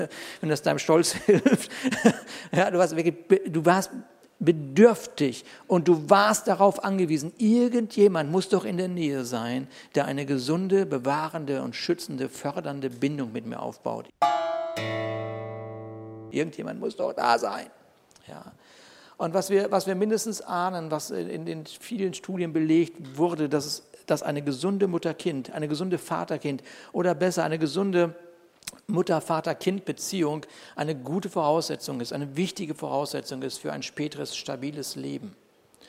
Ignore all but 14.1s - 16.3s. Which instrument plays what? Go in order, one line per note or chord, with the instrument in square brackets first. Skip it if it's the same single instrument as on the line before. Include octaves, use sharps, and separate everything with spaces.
[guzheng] E4 F4 F#5 [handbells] F5 G#5 D6
[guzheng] A2 G3